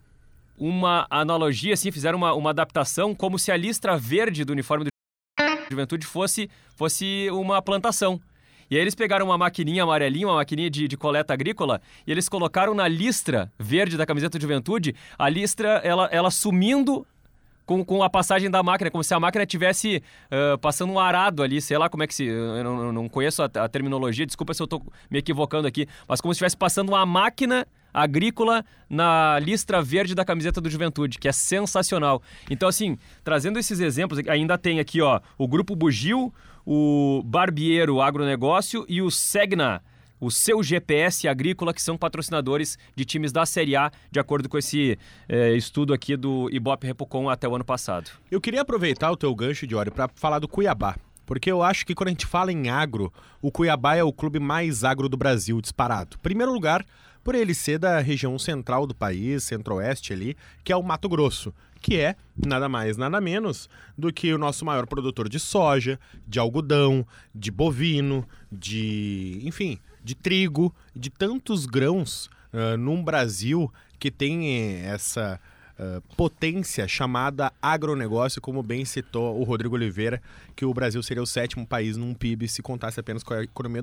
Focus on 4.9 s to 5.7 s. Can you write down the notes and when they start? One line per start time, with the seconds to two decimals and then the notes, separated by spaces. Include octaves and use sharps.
5.39 D4
5.47 D#4